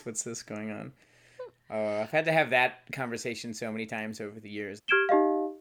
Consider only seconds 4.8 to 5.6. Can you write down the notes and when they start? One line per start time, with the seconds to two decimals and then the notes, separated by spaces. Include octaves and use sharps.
4.88 G4 F6 G#6 D7 E7 G7
5.09 D#4 G4 D#5 F5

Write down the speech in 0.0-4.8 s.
What's this going on? Oh, I've had to have that conversation so many times over the years.